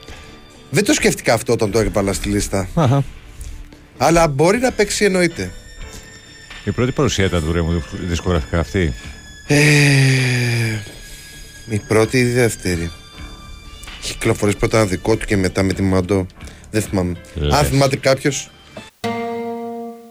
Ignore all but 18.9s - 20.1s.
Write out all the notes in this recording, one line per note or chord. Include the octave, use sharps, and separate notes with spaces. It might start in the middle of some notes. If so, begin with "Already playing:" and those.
A#3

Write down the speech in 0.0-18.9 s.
Δεν το σκέφτηκα αυτό όταν το έβαλα στη λίστα. Αλλά μπορεί να παίξει εννοείται. Η πρώτη παρουσία ήταν του Ρέμου δισκογραφικά αυτή. Ε, η πρώτη ή η δεύτερη. Έχει κυκλοφορήσει πρώτα ένα δικό του και μετά με τη Μαντό. Δεν θυμάμαι. Λες. Αν θυμάται κάποιος.